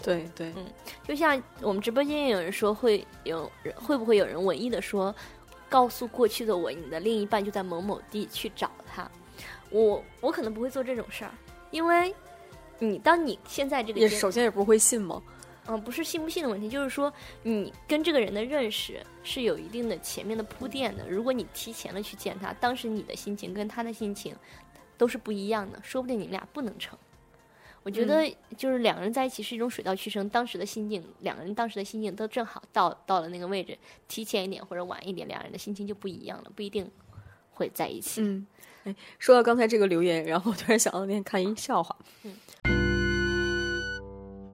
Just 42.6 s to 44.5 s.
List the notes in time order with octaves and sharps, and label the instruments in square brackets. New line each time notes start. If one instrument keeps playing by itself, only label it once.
[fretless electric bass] B1 [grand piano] G2 C7 [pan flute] F4 [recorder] F#6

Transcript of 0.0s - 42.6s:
对对，嗯就像我们直播间也有人说，会有人会不会有人文艺的说，告诉过去的我，你的另一半就在某某地去找他。我我可能不会做这种事儿，因为你当你现在这个也阶首先也不会信吗，嗯，不是信不信的问题，就是说你跟这个人的认识是有一定的前面的铺垫的。如果你提前了去见他，当时你的心情跟他的心情都是不一样的，说不定你们俩不能成。我觉得就是两个人在一起是一种水到渠成，当时的心境，两个人当时的心境都正好到到了那个位置，提前一点或者晚一点，两人的心情就不一样了，不一定会在一起。嗯，哎，说到刚才这个留言，然后我突然想到那天看一笑话，嗯，